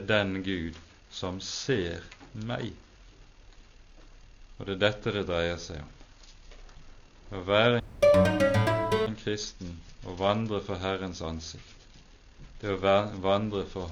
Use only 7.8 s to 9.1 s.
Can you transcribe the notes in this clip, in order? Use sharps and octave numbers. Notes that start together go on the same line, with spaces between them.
D5
F#2
D#4
C#4
A2
E4
A3